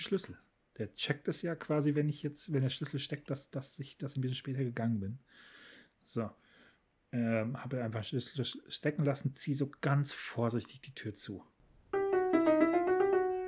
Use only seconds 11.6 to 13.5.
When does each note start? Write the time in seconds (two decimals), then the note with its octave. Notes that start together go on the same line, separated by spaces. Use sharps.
11.93 G4
12.13 F#4
12.33 E4
12.46 D#4
12.60 E4
12.73 F4
12.87 F#4
13.00 G4
13.13 F#4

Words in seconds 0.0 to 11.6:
Schlüssel? Der checkt es ja quasi, wenn ich jetzt, wenn der Schlüssel steckt, dass, dass ich das ein bisschen später gegangen bin. So. Ähm, habe einfach Schlüssel stecken lassen, ziehe so ganz vorsichtig die Tür zu.